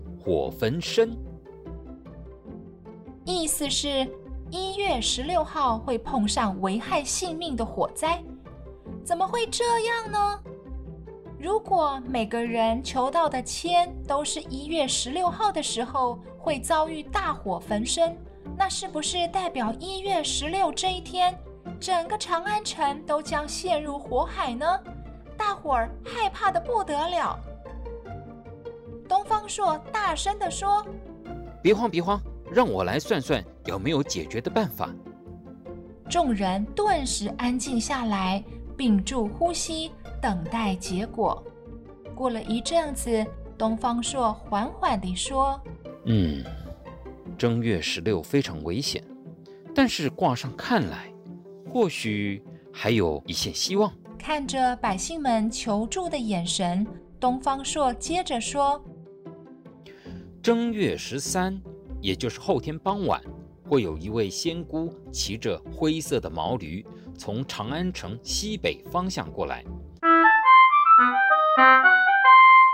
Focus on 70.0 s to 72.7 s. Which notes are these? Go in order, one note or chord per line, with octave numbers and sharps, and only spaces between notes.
E4
A5
C6
D6
E6
B3
G5
D#5
C4
F#5
G5
C6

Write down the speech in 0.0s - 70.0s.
火焚身。意思是，一月十六号会碰上危害性命的火灾，怎么会这样呢？如果每个人求到的签都是一月十六号的时候会遭遇大火焚身，那是不是代表一月十六这一天，整个长安城都将陷入火海呢？大伙儿害怕的不得了。东方朔大声地说：“别慌，别慌。”让我来算算有没有解决的办法。众人顿时安静下来，屏住呼吸，等待结果。过了一阵子，东方朔缓缓地说：“嗯，正月十六非常危险，但是卦上看来，或许还有一线希望。”看着百姓们求助的眼神，东方朔接着说：“正月十三。”也就是后天傍晚，会有一位仙姑骑着灰色的毛驴从长安城西北方向过来，